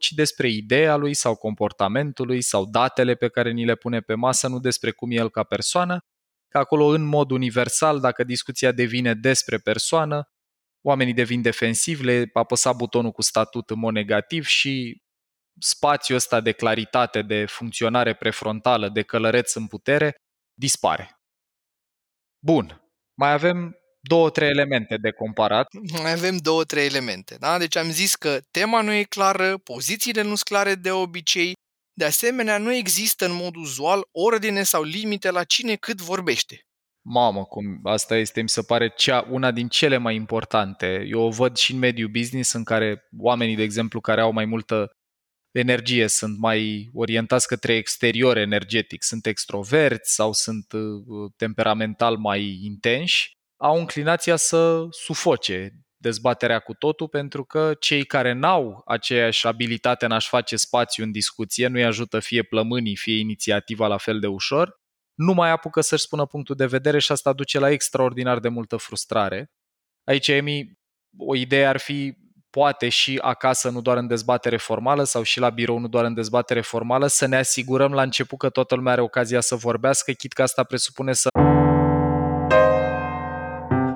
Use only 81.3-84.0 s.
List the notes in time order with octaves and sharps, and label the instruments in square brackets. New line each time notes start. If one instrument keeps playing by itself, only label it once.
[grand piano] E2 D3
[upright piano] C5 D#5
C3